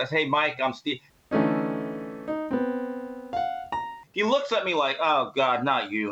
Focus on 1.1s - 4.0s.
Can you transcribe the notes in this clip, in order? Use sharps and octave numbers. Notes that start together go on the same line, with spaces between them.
D3 E3 A3 C#4 D#4
D#4
B3 C4
F5 F#5
A#5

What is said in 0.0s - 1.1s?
I say, hey, Mike, I'm Steve.